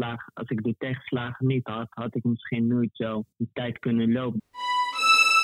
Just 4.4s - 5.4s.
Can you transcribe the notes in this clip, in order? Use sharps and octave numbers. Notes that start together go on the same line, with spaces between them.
B5
E6